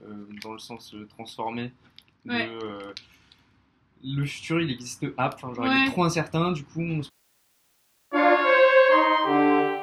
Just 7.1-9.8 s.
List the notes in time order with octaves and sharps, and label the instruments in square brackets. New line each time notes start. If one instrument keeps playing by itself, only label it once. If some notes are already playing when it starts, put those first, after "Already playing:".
[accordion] D4 F4 F5 [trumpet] C#5
[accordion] C5
[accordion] D#4 [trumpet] C6
[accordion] D3 [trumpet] G4